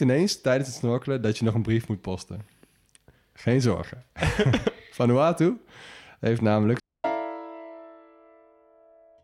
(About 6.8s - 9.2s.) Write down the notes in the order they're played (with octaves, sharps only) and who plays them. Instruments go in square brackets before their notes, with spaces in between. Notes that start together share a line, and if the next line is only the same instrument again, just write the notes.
[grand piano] E4 A4 D5 E5 F5 A#5